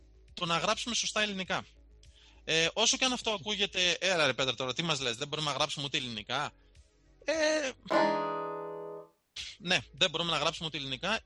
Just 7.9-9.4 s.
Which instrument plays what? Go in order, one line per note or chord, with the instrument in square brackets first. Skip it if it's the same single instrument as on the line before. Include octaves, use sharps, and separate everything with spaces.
[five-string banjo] E3 G#3 D4 D#4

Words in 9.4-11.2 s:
ναι, δεν μπορούμε να γράψουμε ούτε ελληνικά.